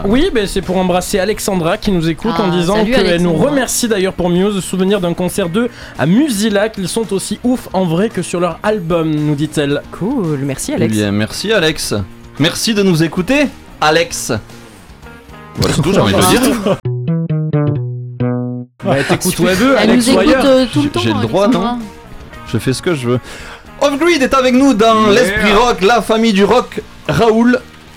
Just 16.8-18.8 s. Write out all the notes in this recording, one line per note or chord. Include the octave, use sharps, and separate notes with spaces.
B2
E3
D#3
D3
A#2
B2
B2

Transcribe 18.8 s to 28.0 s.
Bah, t'écoutes Alex nous ou écoute ailleurs. euh, tout le J'ai- temps. j'ai le droit, Alexandra. non Je fais ce que je veux. Off-Grid est avec nous dans Yeah. l'Esprit Rock, la famille du rock. Raoul,